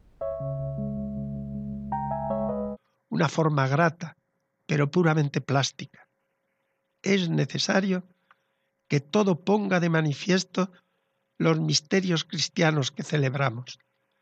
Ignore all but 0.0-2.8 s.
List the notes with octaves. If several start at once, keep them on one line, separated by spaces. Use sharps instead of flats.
C#2 C#5 E5
C#3
C#2
G#3
C#2
C#3
C#2
G#3
C#2
C#3 G5 A#5
C#2 E5 G#5
G#3 C#5 E5
C#2 B4 D#5